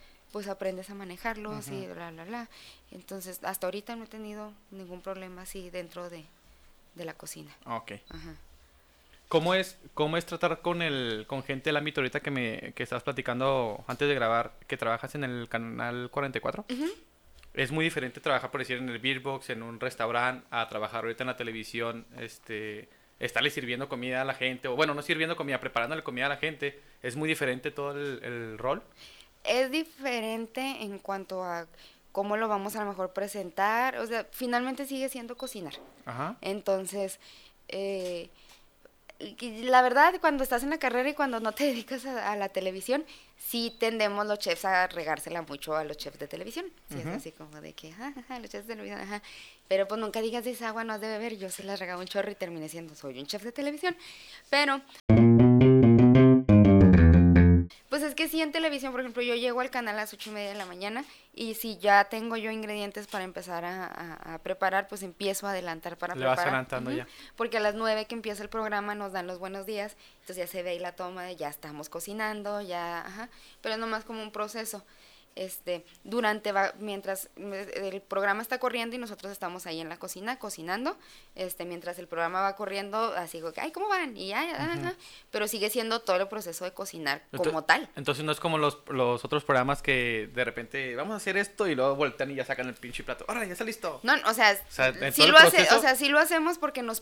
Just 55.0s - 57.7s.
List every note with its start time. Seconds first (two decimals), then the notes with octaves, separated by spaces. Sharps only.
55.10 A2
55.17 A#2
55.39 B2
55.61 C3
55.83 A#2
55.99 B2
56.15 C3
56.49 G#2
56.65 G2
56.81 F#2
56.93 F2
56.98 E2
57.13 F2
57.36 F2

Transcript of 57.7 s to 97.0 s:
pues es que sí en televisión, por ejemplo, yo llego al canal a las ocho y media de la mañana y si ya tengo yo ingredientes para empezar a, a- a preparar, pues empiezo a adelantar para Le vas adelantando ya. Porque a las 9 que empieza el programa nos dan los buenos días, entonces ya se ve ahí la toma de ya estamos cocinando, ya, ajá, pero es nomás como un proceso. Este, durante va, mientras el programa está corriendo y nosotros estamos ahí en la cocina cocinando, este, mientras el programa va corriendo, así como que, ay, ¿cómo van? Y ya, ya, pero sigue siendo todo el proceso de cocinar como tal. Entonces no es como los, los otros programas que de repente vamos a hacer esto y luego voltean y ya sacan el pinche plato. ¡Ahora ya está listo! No, o sea, sea, en sí lo hace, o sea, sí lo hacemos porque nos